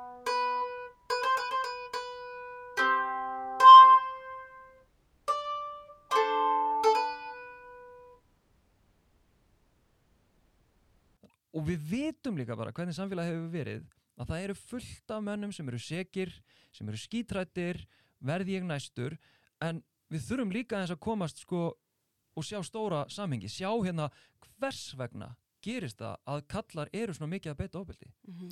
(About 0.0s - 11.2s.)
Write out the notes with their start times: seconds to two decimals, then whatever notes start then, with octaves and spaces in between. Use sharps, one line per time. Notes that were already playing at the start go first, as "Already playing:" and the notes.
Already playing: B3
0.26 B4
1.10 B4
1.23 C5
1.37 B4
1.51 C5
1.64 B4
1.94 B4
2.77 C4 G4
3.60 C5
5.28 D5
6.11 D4 A4 C5
6.84 A4
6.95 B4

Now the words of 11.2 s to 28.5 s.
og við vitum líka bara hvernig samfélag hefur verið að það eru fullt af mönnum sem eru segir sem eru skítrættir, verði ég næstur. En við þurfum líka eins að komast sko og sjá stóra samhengi, sjá hérna hvers vegna gerist það að kallar eru svona mikið að beita ofbeldi